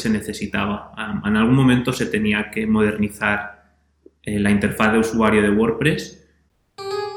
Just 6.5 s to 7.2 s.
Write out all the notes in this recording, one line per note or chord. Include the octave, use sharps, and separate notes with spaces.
G4
G#4